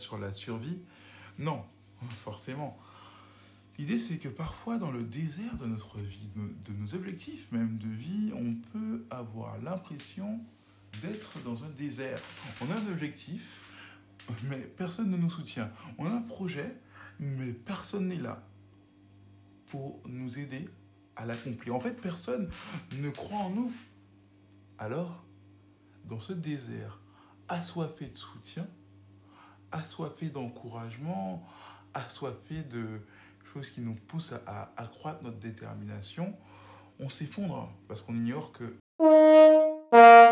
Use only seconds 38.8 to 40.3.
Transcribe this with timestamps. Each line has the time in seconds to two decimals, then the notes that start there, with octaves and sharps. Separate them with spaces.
39.01 D#4
39.92 A#3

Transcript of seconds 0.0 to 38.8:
sur la survie? Non, forcément. L'idée, c'est que parfois, dans le désert de notre vie, de nos objectifs même de vie, on peut avoir l'impression d'être dans un désert. On a un objectif, mais personne ne nous soutient. On a un projet, mais personne n'est là pour nous aider à l'accomplir. En fait, personne ne croit en nous. Alors, dans ce désert assoiffé de soutien, assoiffé d'encouragement, assoiffé de choses qui nous poussent à, accroître notre détermination, on s'effondre parce qu'on ignore que